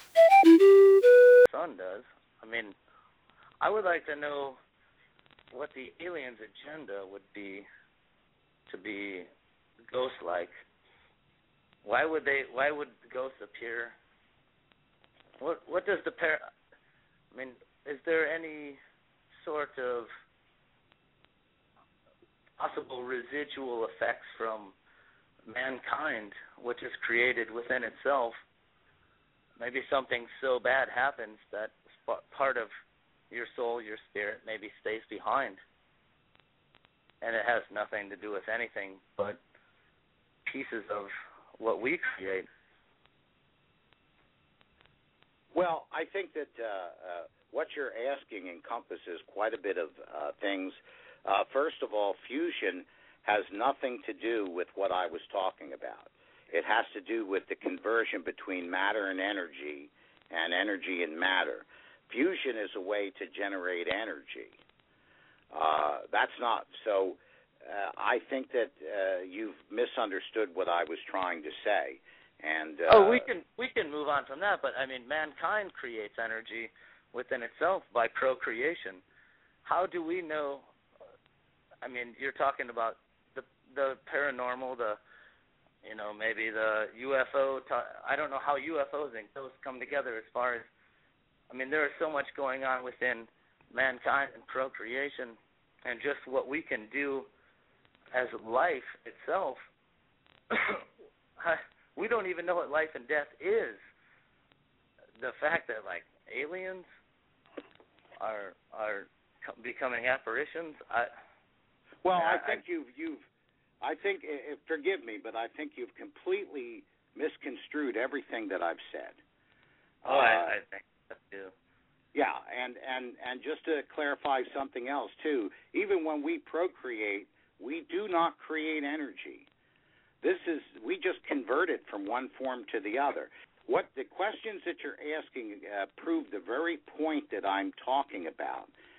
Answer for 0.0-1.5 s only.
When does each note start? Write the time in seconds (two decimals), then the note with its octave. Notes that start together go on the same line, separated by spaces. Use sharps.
0.16 E5
0.30 G5
0.44 E4
0.59 G4
1.02 B4